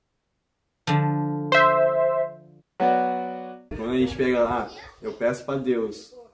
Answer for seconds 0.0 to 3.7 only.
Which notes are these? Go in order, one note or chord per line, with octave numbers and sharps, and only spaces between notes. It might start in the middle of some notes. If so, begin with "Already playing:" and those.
D3 F3
C5 E5
F#3 B3 F#4 D5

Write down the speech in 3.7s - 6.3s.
também. Quando a gente pega lá, eu peço para Deus